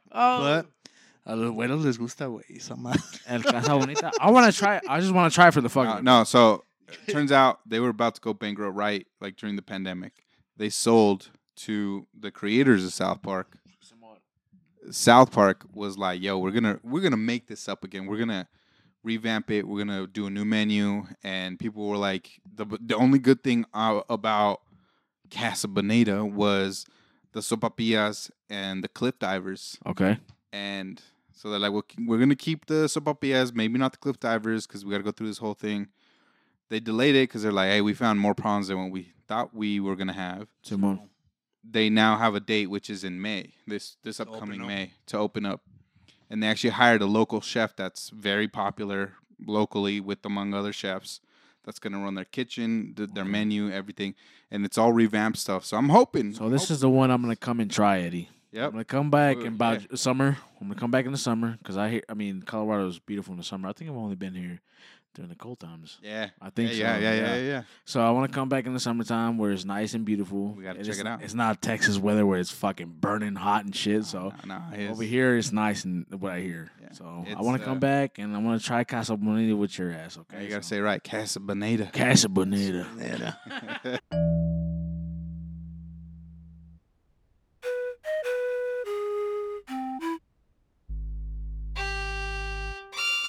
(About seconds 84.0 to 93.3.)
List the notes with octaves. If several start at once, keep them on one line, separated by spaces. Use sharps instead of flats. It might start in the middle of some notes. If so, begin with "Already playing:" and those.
D2 E3 D5
B4
D#5
B4
G#4
C4
E4
G#1
G4
D6 F6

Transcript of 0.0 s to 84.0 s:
oh, but, a los güeros les gusta, güey, esa madre. El Casa Bonita. I want to try. I just want to try for the fucking. Uh, no, so turns out they were about to go bankrupt right like during the pandemic. They sold to the creators of South Park. South Park was like, "Yo, we're gonna we're gonna make this up again. We're gonna revamp it. We're gonna do a new menu." And people were like, "the The only good thing uh, about Casa Bonita was the sopapillas and the cliff divers." Okay. And so they're like, "We're we're gonna keep the sopapillas, maybe not the cliff divers, because we got to go through this whole thing." They delayed it because they're like, "Hey, we found more problems than what we thought we were gonna have." Simon. they now have a date which is in May, this this open upcoming up. May to open up. And they actually hired a local chef that's very popular locally with among other chefs that's going to run their kitchen, th- their menu, everything, and it's all revamped stuff. So I'm hoping. So this is the one I'm gonna come and try, Eddie. I'm gonna come back Ooh, in about summer. I'm gonna come back in the summer because I hear. I mean, Colorado is beautiful in the summer. I think I've only been here during the cold times. Yeah. I think yeah, so. yeah, yeah, yeah, yeah, yeah. So I want to come back in the summertime where it's nice and beautiful. We gotta And check it's- it out. It's not Texas weather where it's fucking burning hot and shit. So nah, his- over here it's nice and what I hear. Yeah, So I want to come uh, back and I want to try Casa Bonita with your ass. Okay, you got to So- say right, Casa Bonita. Casa Bonita.